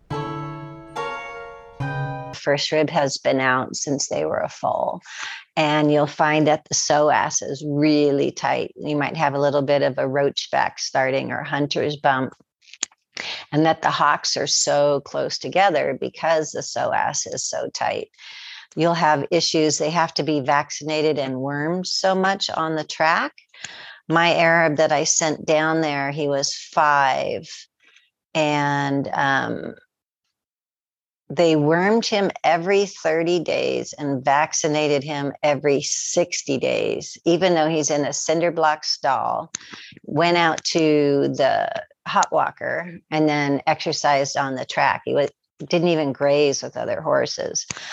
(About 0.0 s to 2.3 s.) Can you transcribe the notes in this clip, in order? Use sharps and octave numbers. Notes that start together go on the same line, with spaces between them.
D3 E4 A4 C#5
A#4 C#5 F5 A5
C#3 B4 D#5 G5